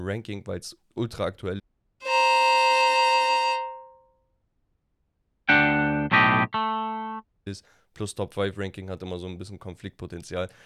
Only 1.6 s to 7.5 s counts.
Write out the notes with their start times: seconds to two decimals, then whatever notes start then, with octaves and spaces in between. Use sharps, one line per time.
2.04 C5 A#5
5.49 D2 D4 F#5 G5
6.12 B1 A2 A3 G4 D#5
6.54 A3